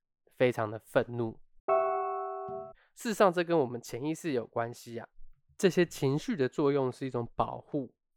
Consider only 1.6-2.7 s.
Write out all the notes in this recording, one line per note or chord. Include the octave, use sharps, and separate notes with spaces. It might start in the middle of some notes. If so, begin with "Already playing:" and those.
G4 E5 F#5 C#6 E6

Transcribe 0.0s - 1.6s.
非常的愤怒。